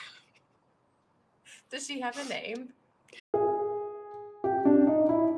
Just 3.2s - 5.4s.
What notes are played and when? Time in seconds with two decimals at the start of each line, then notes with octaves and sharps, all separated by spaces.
3.34 G#4
4.44 G4
4.65 D4
4.87 D#4
5.09 E4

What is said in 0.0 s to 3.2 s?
Does she have a name?